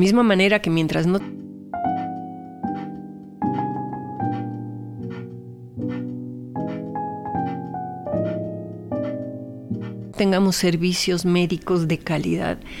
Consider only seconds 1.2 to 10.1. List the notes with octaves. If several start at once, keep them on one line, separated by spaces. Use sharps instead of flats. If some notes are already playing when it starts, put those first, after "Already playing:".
Already playing: D#3 G3 B3 D4
F5
F3 G#3 C4 D#4 F#5
D#3 G3 B3 D4 G5
C3 D#3 G3 B3 D4 G#5
G#5
G#5
G#5
A#2 G3 B3 D4 G5
B2 F#3 A#3
B2 F#3 B3 D4
E3 G#3 C4 D#4 G#5
G#5
G#5
C3 F3 A#3 C#4 G5
F#5
D5
A2 F3 G#3 B3 D#4 D#5
B2 G#3 C4 D#4 D5
A#2 G3 A#3 D#4